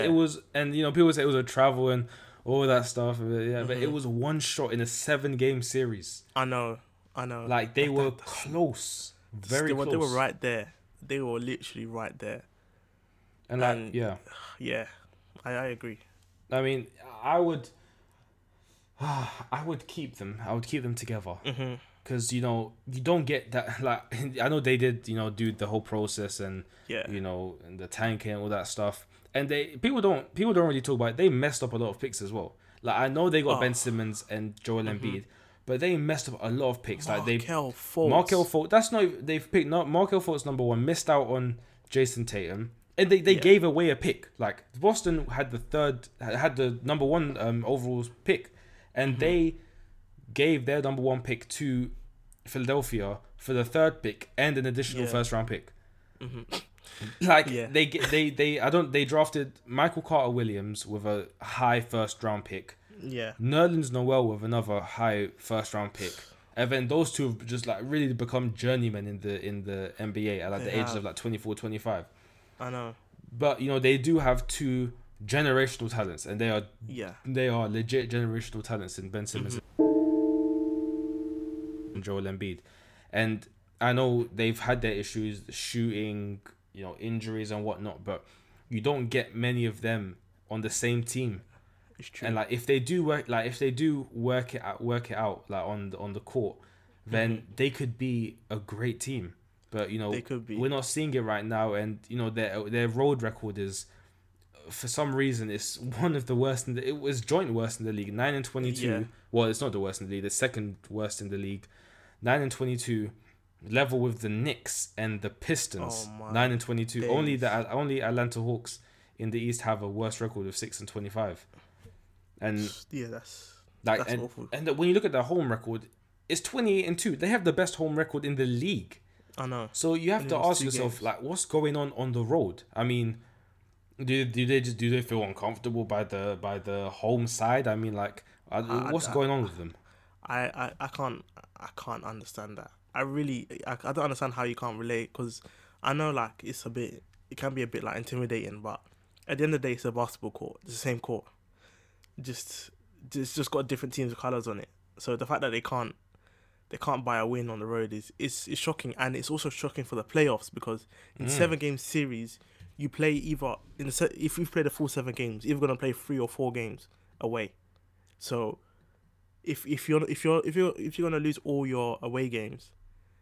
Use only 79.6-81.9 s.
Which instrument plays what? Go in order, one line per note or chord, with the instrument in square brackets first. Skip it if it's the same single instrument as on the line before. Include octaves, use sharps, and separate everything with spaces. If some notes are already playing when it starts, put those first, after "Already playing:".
[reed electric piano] D#4 E4 A4